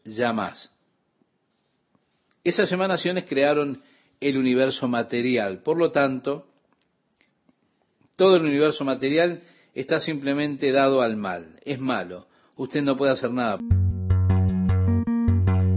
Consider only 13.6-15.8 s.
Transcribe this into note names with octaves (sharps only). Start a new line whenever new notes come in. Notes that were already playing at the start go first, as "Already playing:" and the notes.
Already playing: A#3
F#2
F#2
F#2
F#2
F#2
F#2
A#3
A#3
F#2
F#2